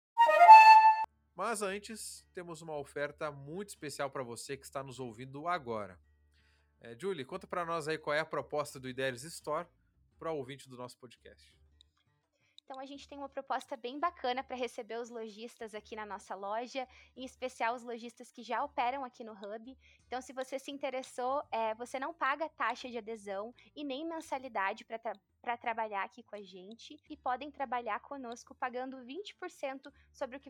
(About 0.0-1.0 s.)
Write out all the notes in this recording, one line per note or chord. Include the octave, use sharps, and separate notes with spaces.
A#5
D#5
F5
A5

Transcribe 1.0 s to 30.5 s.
Mas antes, temos uma oferta muito especial para você que está nos ouvindo agora. É, Julie, conta para nós aí qual é a proposta do Ideias Store para o ouvinte do nosso podcast. Então a gente tem uma proposta bem bacana para receber os lojistas aqui na nossa loja, em especial os lojistas que já operam aqui no Hub. Então, se você se interessou, é, você não paga taxa de adesão e nem mensalidade para para trabalhar aqui com a gente e podem trabalhar conosco pagando 20% sobre o que